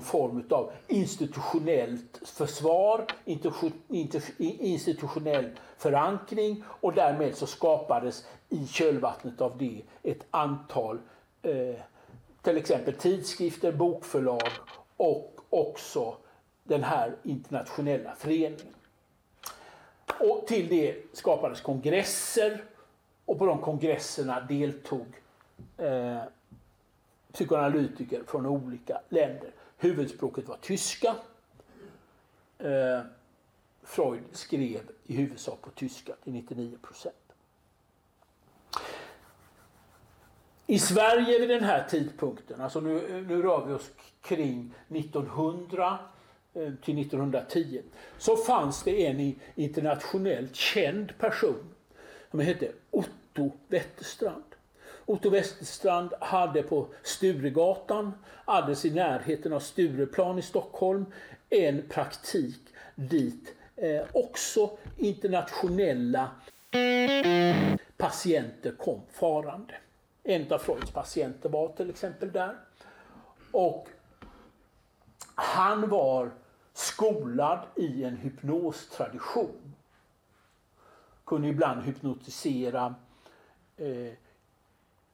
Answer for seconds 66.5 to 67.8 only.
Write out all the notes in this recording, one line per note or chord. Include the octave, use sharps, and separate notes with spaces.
B3
C#4
F3 F4
G2 D#3